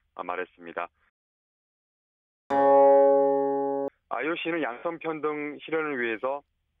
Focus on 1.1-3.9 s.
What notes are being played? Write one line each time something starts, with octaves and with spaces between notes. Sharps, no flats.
C#3